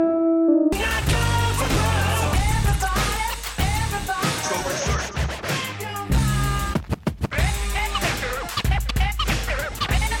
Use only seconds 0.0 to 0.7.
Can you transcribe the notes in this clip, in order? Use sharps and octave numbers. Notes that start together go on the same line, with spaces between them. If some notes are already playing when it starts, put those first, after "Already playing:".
Already playing: E4
D4
D#4